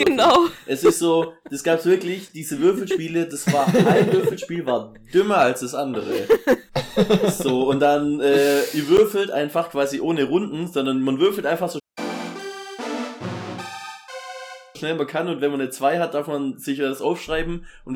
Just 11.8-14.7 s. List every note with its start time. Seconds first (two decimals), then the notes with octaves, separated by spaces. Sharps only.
11.97 F3 A3 B3 D4 G5 D7
12.35 G4 G6
12.79 A#3 B3 D4 A4 E5
13.20 G#2 B2 F3 F#3
13.58 G5 A5 D#6
14.08 C5 F#5